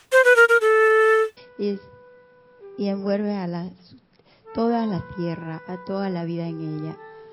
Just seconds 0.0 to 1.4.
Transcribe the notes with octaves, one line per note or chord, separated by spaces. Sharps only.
C5
B4
A#4
A#4
A4